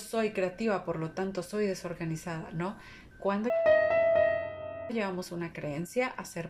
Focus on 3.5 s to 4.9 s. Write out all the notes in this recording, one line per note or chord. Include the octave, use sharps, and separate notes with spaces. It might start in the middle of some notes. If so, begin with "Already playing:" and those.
Already playing: E5
D#5
E5
D#5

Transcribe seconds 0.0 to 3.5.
soy creativa, por lo tanto soy desorganizada, ¿no? Cuando